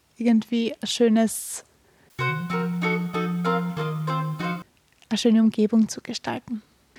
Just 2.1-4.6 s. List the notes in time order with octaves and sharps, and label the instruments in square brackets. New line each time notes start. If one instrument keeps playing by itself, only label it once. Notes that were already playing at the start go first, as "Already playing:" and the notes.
[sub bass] C3 [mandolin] F#4 C5 F#5
[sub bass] D#3
F3
[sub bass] F3 [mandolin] C4 F#4 A#4
[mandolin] D#4 F#4 A4
[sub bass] F3 [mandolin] D#4 F#4 A4 D#5
[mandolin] C4 F4 A#4 F5
[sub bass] D#3 [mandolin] A#3 F4 A4 D#5
[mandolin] C4 F4 C5
[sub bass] F3 [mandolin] D#4 F#4 C5 F5